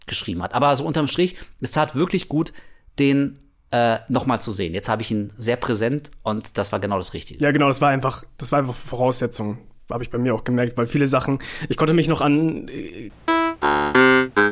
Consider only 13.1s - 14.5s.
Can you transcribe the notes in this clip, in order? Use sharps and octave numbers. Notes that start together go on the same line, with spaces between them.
E4
D2
C3
G#2